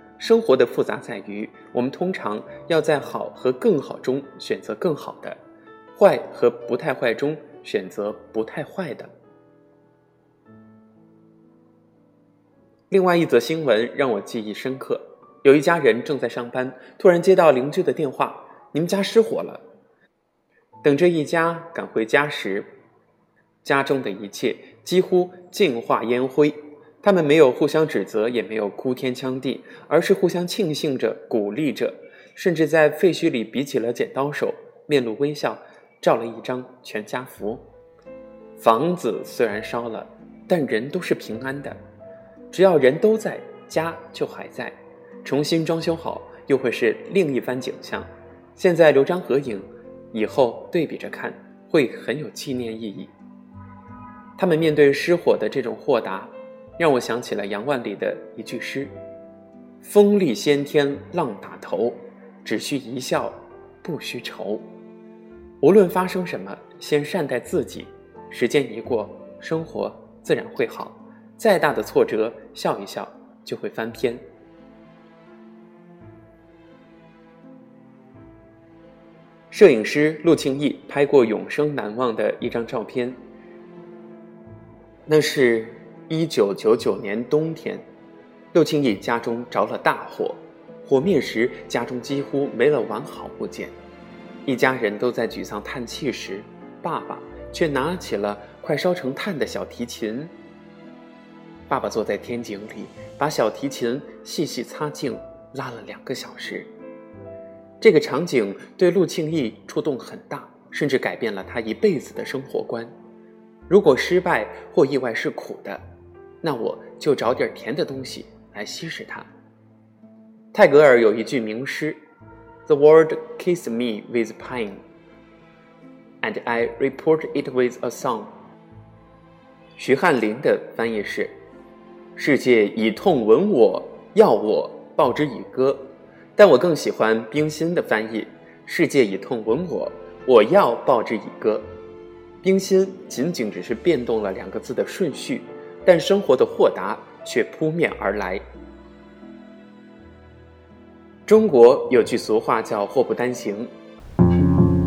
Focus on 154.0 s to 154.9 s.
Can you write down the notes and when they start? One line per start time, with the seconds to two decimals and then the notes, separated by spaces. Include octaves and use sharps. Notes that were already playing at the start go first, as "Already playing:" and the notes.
154.19 F2
154.39 C#3
154.58 F2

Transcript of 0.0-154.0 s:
生活的复杂在于，我们通常要在好和更好中选择更好的，坏和不太坏中选择不太坏的。另外一则新闻让我记忆深刻：有一家人正在上班，突然接到邻居的电话：“你们家失火了。”等这一家赶回家时，家中的一切几乎尽化烟灰。他们没有互相指责，也没有哭天抢地，而是互相庆幸着、鼓励着，甚至在废墟里比起了剪刀手，面露微笑，照了一张全家福。房子虽然烧了，但人都是平安的。只要人都在，家就还在。重新装修好，又会是另一番景象。现在留张合影，以后对比着看，会很有纪念意义。他们面对失火的这种豁达。让我想起了杨万里的一句诗：“风力先天浪打头，只需一笑，不须愁。”无论发生什么，先善待自己。时间一过，生活自然会好。再大的挫折，笑一笑就会翻篇。摄影师陆庆义拍过永生难忘的一张照片，那是。一九九九年冬天，陆庆义家中着了大火，火灭时家中几乎没了完好物件。一家人都在沮丧叹气时，爸爸却拿起了快烧成炭的小提琴。爸爸坐在天井里，把小提琴细细擦净，拉了两个小时。这个场景对陆庆义触动很大，甚至改变了他一辈子的生活观。如果失败或意外是苦的，那我就找点甜的东西来稀释它。泰戈尔有一句名诗：“The world kissed me with pain, and I report it with a song。” 徐汉林的翻译是：“世界以痛吻我，要我报之以歌。”但我更喜欢冰心的翻译：“世界以痛吻我，我要报之以歌。”冰心仅仅只是变动了两个字的顺序。但生活的豁达却扑面而来。中国有句俗话叫“祸不单行”，